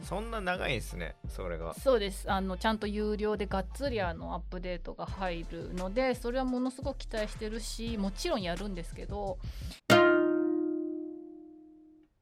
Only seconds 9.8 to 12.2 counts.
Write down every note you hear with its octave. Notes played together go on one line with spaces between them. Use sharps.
D#4 F4